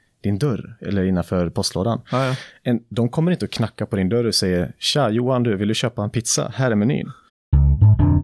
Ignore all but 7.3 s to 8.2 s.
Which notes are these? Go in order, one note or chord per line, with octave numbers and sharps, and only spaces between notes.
C#2
G#2
D1 F2 B2 D4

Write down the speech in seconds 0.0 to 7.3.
din dörr eller innanför postlådan. Ja, ja. En, de kommer inte att knacka på din dörr och säga “Tja Johan, du, vill du köpa en pizza? Här är menyn.”